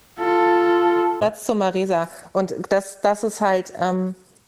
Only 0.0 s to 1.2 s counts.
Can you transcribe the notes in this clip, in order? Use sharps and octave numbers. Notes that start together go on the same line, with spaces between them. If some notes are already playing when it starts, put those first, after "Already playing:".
F4 A4